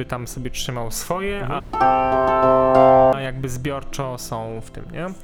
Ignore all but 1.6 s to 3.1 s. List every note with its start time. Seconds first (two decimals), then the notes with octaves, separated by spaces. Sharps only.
1.73 A4
1.80 C3 G4
2.12 C3
2.27 A4
2.43 C3
2.75 C3 F5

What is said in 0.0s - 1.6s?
tam sobie trzymał swoje, Mhm.